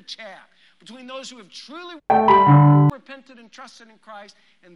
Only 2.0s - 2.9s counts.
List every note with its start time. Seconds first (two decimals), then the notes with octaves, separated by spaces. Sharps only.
2.10 A3 G5
2.28 G3 B5
2.46 D3